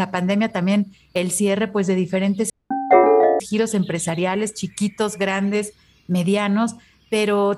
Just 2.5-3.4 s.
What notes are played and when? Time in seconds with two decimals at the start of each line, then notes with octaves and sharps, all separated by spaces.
2.70 C#4
2.91 F4 G#4 A#4 C#5 E5 F#5
3.03 D4 A4
3.20 D#5 F5